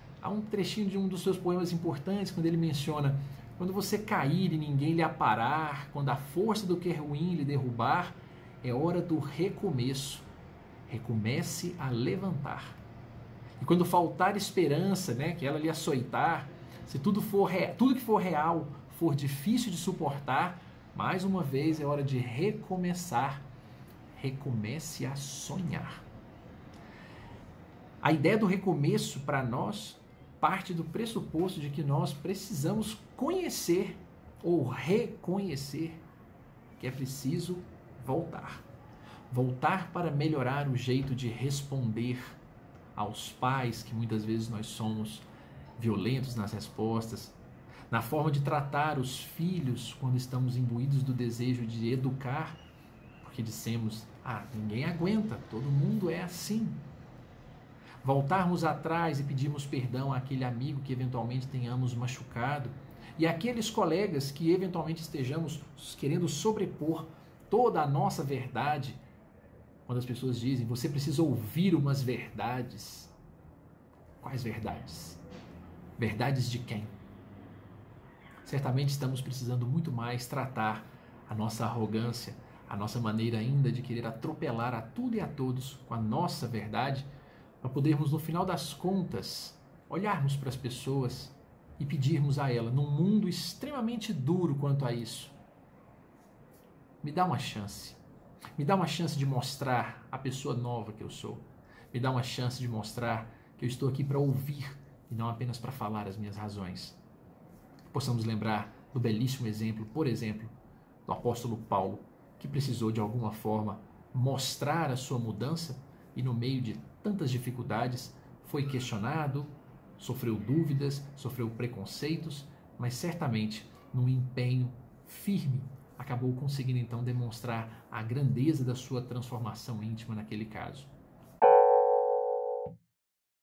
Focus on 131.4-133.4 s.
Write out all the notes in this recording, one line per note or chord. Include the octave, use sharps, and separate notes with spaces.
A4 B4 C#5 F#5 G5 A5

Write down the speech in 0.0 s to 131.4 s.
Há um trechinho de um dos seus poemas importantes, quando ele menciona: Quando você cair e ninguém lhe aparar, quando a força do que é ruim lhe derrubar, é hora do recomeço. Recomece a levantar. E quando faltar esperança, né, que ela lhe açoitar, se tudo for tudo que for real for difícil de suportar, mais uma vez é hora de recomeçar recomece a sonhar. A ideia do recomeço para nós parte do pressuposto de que nós precisamos conhecer ou reconhecer que é preciso voltar. Voltar para melhorar o jeito de responder aos pais, que muitas vezes nós somos violentos nas respostas, na forma de tratar os filhos quando estamos imbuídos do desejo de educar porque dissemos: ah, ninguém aguenta, todo mundo é assim. Voltarmos atrás e pedirmos perdão àquele amigo que eventualmente tenhamos machucado e aqueles colegas que eventualmente estejamos querendo sobrepor toda a nossa verdade. Quando as pessoas dizem, você precisa ouvir umas verdades. Quais verdades? Verdades de quem? Certamente estamos precisando muito mais tratar a nossa arrogância, a nossa maneira ainda de querer atropelar a tudo e a todos com a nossa verdade, para podermos, no final das contas, olharmos para as pessoas e pedirmos a ela, num mundo extremamente duro quanto a isso, me dá uma chance. Me dá uma chance de mostrar a pessoa nova que eu sou. Me dá uma chance de mostrar que eu estou aqui para ouvir e não apenas para falar as minhas razões. Possamos lembrar do belíssimo exemplo, por exemplo, do apóstolo Paulo, que precisou de alguma forma mostrar a sua mudança e, no meio de tantas dificuldades, foi questionado, sofreu dúvidas, sofreu preconceitos, mas certamente, num empenho firme, acabou conseguindo então demonstrar a grandeza da sua transformação íntima naquele caso.